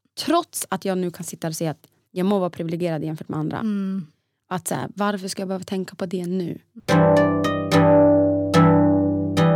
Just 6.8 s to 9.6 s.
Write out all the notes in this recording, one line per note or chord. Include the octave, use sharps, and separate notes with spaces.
G2 E3 G3 C5
D5
D#5
G2 E3 G3 D#5
G2 E3 G3 E5
E3 G3 D#5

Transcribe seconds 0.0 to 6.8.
trots att jag nu kan sitta och säga att jag må vara privilegierad jämfört med andra. Mm. Att så här, varför ska jag behöva tänka på det nu?